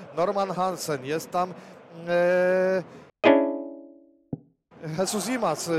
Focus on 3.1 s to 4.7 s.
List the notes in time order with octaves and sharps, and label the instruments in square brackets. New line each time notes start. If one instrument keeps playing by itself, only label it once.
[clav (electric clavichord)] C#4 D4 E4 G#4 D#5